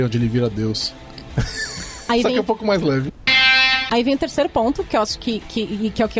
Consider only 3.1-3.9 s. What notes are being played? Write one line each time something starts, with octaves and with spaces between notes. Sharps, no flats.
C4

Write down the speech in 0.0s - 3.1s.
onde ele vira Deus. Aí Só que vem, é um pouco mais leve.